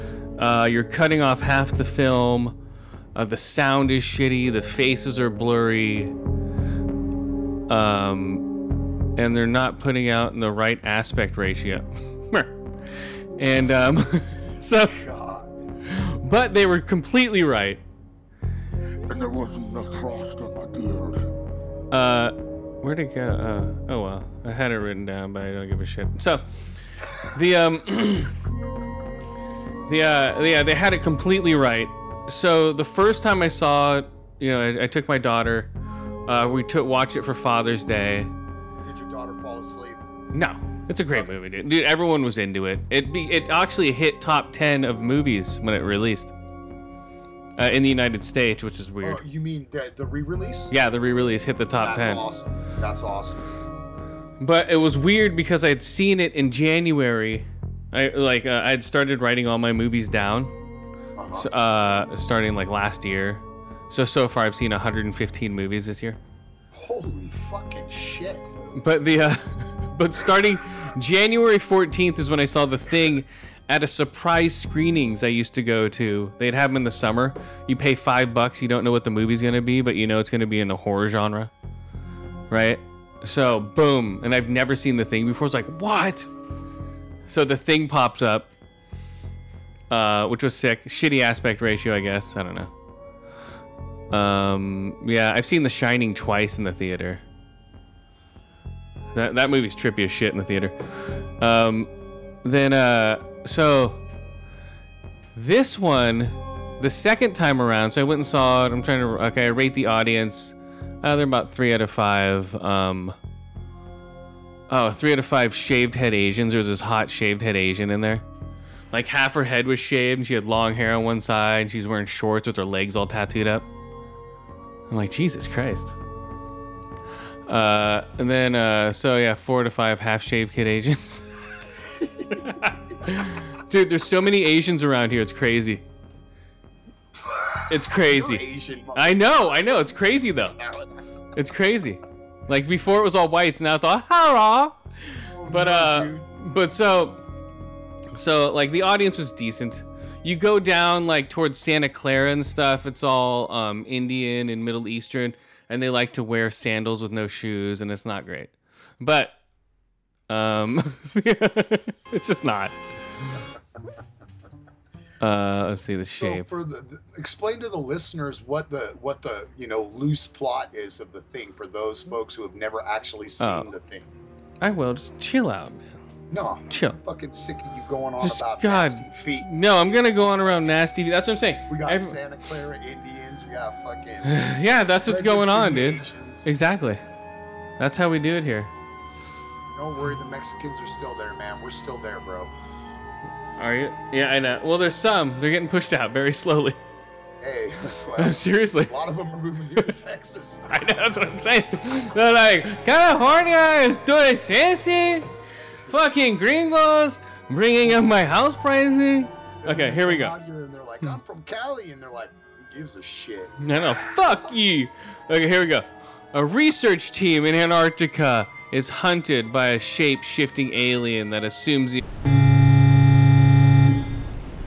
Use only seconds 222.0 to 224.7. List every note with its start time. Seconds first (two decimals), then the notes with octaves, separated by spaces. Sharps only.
222.25 A2 C#3 C#4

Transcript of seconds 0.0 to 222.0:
Uh, you're cutting off half the film. Uh, the sound is shitty. The faces are blurry. Um, and they're not putting out in the right aspect ratio. and um, so, but they were completely right. And there wasn't enough frost on my beard. Uh, where'd it go? Uh, oh well, I had it written down, but I don't give a shit. So, the um, the uh, yeah, they had it completely right. So the first time I saw it, you know, I, I took my daughter. Uh, we took watched it for Father's Day. Did your daughter fall asleep? No, it's a great movie, dude. Dude, everyone was into it. It be, it actually hit top ten of movies when it released. Uh, in the United States, which is weird. Oh, you mean the, the re-release? Yeah, the re-release hit the top That's ten. awesome. That's awesome. But it was weird because I had seen it in January. I like uh, I had started writing all my movies down, Uh-huh. uh, starting like last year. So so far I've seen 115 movies this year. Holy fucking shit. But the uh, but starting January 14th is when I saw the thing at a surprise screenings I used to go to. They'd have them in the summer. You pay five bucks. You don't know what the movie's gonna be, but you know it's gonna be in the horror genre, right? So boom, and I've never seen the thing before. It's like what? So the thing pops up, uh, which was sick. Shitty aspect ratio, I guess. I don't know. Um, yeah, I've seen The Shining twice in the theater. That that movie's trippy as shit in the theater. Um, then uh, so this one, the second time around, so I went and saw it. I'm trying to okay, I rate the audience. Uh, they're about three out of five. Um, oh, three out of five shaved head Asians. There was this hot shaved head Asian in there. Like half her head was shaved, and she had long hair on one side. And she was wearing shorts with her legs all tattooed up. I'm like, Jesus Christ. Uh, and then, uh, so yeah, four to five half shaved kid Asians. Dude, there's so many Asians around here. It's crazy. It's crazy. I know, I know. It's crazy though. It's crazy. Like before it was all whites, now it's all hello. But uh, but so, so like the audience was decent. You go down like towards Santa Clara and stuff. It's all um, Indian and Middle Eastern, and they like to wear sandals with no shoes, and it's not great. But um, it's just not. Uh, let's see the shape. So for the, the explain to the listeners what the what the you know loose plot is of the thing for those folks who have never actually seen Oh. the thing. I will just chill out, man. No, Chill. I'm fucking sick of you going on Just about God. nasty feet. No, I'm gonna go on around nasty. That's what I'm saying. We got Every- Santa Clara Indians. We got fucking. yeah, that's what's going on, dude. Asians. Exactly. That's how we do it here. Don't worry, the Mexicans are still there, man. We're still there, bro. Are you? Yeah, I know. Well, there's some. They're getting pushed out very slowly. Hey, well, Seriously. a lot of them are moving here to Texas. I know, that's what I'm saying. They're like, California is too expensive. Fucking gringos bringing up my house pricing. Okay, here we go. And they're like, I'm from Cali, and they're like, who gives a shit? No, no, fuck you. Okay, here we go. A research team in Antarctica is hunted by a shape shifting alien that assumes the